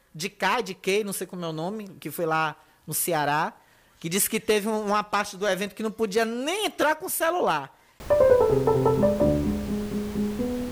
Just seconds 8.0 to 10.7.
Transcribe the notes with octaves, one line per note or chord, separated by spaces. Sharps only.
D5
C5
B4
A4
C3 G#4
A4
C3
A4
G#3
D5
D2 D5
G#3
G#3
G#3
G#3
B3